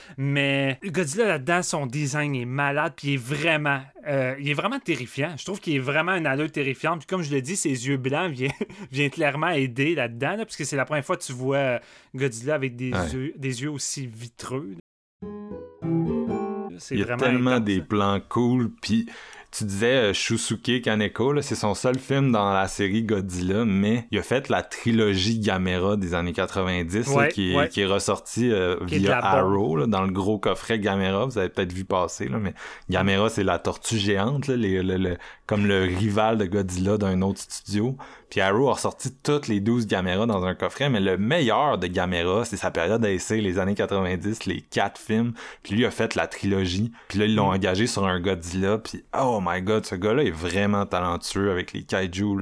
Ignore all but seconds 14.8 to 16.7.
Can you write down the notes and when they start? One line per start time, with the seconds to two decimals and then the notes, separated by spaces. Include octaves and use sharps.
15.22 G#3
15.51 B4
15.82 C3 E3
16.05 A#3 G4 A4 C5
16.27 G#3 A3 G4 D5 G5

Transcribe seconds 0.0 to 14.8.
mais Godzilla là-dedans, son design est malade, puis il est vraiment, euh, il est vraiment terrifiant. Je trouve qu'il est vraiment une allure terrifiante. Puis comme je le dis, ses yeux blancs viennent, viennent clairement aider là-dedans, là, parce que c'est la première fois que tu vois euh, Godzilla avec des, Ouais. yeux, des yeux aussi vitreux.